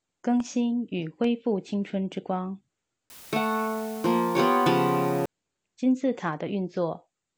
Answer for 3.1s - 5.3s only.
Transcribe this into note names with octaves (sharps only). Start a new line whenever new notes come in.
A3 F#5
F3 A#3
B3 F4 G4 C#5
C#3 F3 A5 B5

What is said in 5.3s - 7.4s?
金字塔的运作：